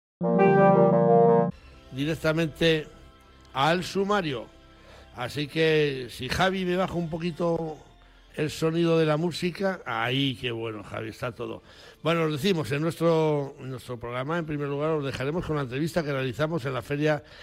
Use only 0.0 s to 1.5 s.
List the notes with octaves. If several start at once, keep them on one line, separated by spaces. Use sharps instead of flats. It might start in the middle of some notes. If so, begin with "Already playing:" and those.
A#2 F3
A#3
G3 G4
D3
G3
F3
A#2
A#2
A#3
A#2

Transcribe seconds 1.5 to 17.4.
directamente al sumario. Así que si Javi me baja un poquito el sonido de la música, ahí qué bueno, Javi, está todo. Bueno, os decimos, en nuestro, nuestro programa, en primer lugar, os dejaremos con la entrevista que realizamos en la Feria